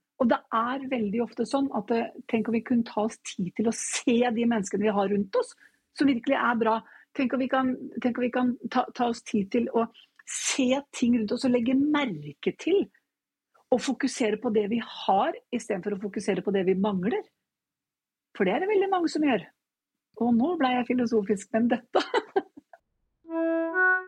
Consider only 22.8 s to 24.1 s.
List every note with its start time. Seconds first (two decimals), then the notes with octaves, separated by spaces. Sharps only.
23.27 E4
23.72 F#4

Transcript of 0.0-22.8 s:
Og det er veldig ofte sånn at eh, tenk om vi kunne ta oss tid til å se de menneskene vi har rundt oss, som virkelig er bra. Tenk om vi kan, om vi kan ta, ta, oss tid til å se ting rundt oss og legge merke til. Og fokusere på det vi har, istedenfor å fokusere på det vi mangler. For det er det veldig mange som gjør. Og nå ble jeg filosofisk, men dette